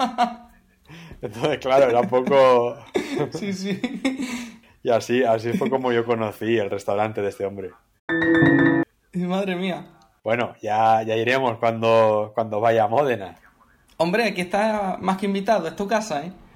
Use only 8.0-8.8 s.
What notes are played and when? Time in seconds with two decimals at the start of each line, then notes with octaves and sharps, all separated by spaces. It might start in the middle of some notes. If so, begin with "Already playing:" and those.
8.09 E3 A6
8.22 E3 A#6
8.34 A6
8.42 C#3 A#6
8.58 E3 A6
8.66 A#6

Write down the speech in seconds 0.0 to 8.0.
Entonces, claro, era un poco... sí, sí. Y así, así fue como yo conocí el restaurante de este hombre.